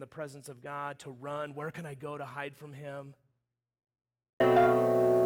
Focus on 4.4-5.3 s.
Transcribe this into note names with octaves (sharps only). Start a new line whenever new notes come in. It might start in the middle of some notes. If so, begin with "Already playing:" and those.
Already playing: B2 F#3 A3 C4
F5